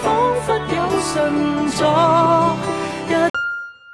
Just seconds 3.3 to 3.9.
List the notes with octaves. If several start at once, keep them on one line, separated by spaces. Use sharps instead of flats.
F6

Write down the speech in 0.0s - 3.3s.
忽有神助，一